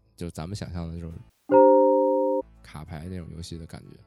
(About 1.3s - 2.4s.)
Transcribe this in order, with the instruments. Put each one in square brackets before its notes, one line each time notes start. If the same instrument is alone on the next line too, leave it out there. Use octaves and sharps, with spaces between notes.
[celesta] D4 G4 C5 A#5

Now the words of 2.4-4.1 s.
卡牌那种游戏的感觉。